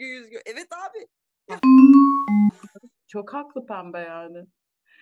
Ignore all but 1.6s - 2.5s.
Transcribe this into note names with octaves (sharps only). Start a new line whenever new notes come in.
C4
C#4
C#6
G#3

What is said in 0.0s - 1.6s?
gün yüz gö- Evet abi. Ya,